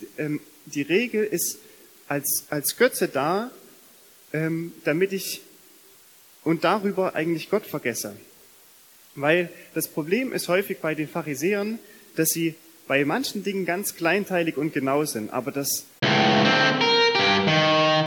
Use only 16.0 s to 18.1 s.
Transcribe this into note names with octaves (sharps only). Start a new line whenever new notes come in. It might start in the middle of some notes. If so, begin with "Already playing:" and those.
C#2 A2
D3 C4
A#4
G2 G4
D#3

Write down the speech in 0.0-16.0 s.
ähm, die Regel ist als, als Götze da, ähm, damit ich und darüber eigentlich Gott vergesse. Weil das Problem ist häufig bei den Pharisäern, dass sie bei manchen Dingen ganz kleinteilig und genau sind, aber dass